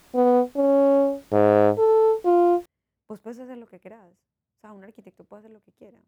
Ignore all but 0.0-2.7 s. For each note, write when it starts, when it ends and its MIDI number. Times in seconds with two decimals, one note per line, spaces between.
0.15 0.41 59
0.57 1.15 61
1.32 1.69 44
1.78 2.14 69
2.25 2.55 65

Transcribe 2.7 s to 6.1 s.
pues puedes hacer lo que quieras. O sea, un arquitecto puede hacer lo que quiera.